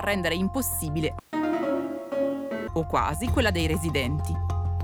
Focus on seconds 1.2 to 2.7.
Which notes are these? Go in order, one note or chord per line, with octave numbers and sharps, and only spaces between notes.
D#4
F4
E4
C#4
C#4
A3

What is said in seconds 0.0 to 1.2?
a rendere impossibile,